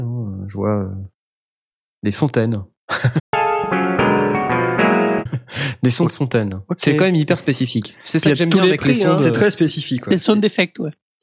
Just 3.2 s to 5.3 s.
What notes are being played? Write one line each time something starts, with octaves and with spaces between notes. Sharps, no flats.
G#4 A4 D#5 F5 G#5 A5
F3 F#3 C#4
B2 D3 F#3 G#3 A#4 G5
F#4
B2 F3
F#3 G#3 A#3 E4 G#4 E5